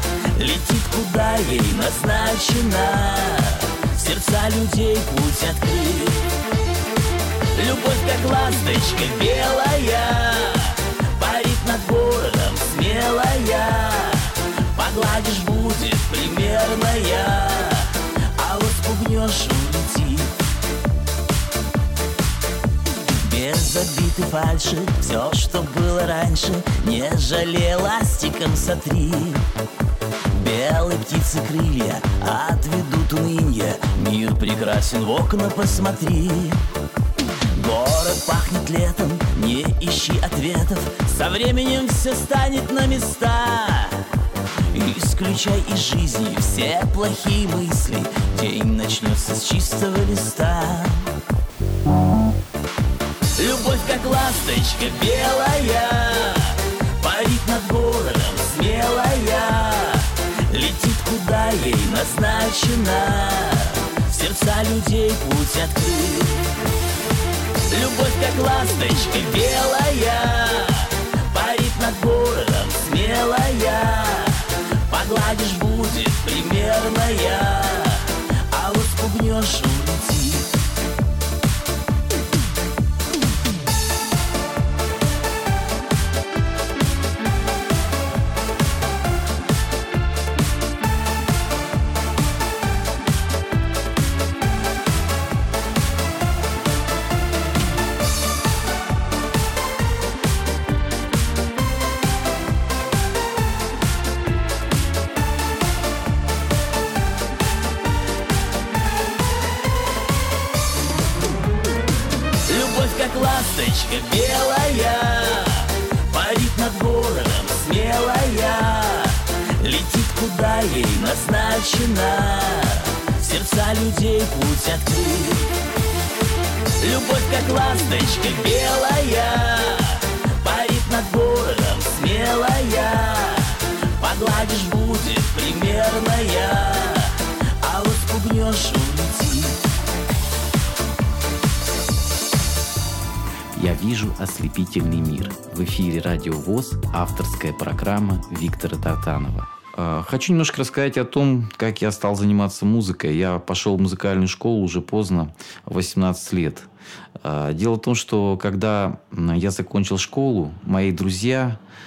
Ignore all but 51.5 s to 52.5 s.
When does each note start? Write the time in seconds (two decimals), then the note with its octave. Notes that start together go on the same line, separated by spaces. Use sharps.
51.60 F#1
51.86 F#2 D3
52.12 F#1 A3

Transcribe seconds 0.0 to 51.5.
Летит куда ей назначена сердца людей путь открыт Любовь как ласточка белая Парит над городом смелая. Погладишь будет примерная А вот спугнешь улетит без обиды фальши Все, что было раньше Не жалей ластиком сотри. Белые птицы крылья Отведут унынье Мир прекрасен, в окна посмотри. Город пахнет летом, не ищи ответов Со временем все станет на места. Исключай из жизни все плохие мысли День начнется с чистого листа